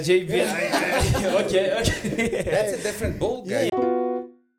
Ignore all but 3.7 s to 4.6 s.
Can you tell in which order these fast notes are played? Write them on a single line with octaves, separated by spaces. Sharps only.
F#4 B3 F4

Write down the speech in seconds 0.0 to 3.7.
JB okay okay That's a different ball game.